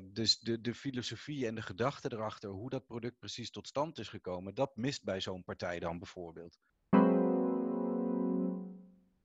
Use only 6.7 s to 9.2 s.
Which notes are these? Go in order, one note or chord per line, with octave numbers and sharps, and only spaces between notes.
F#3 G#3 A#3 C4 B4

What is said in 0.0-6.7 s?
Uh, dus de, de filosofie en de gedachte erachter, hoe dat product precies tot stand is gekomen, dat mist bij zo'n partij dan bijvoorbeeld.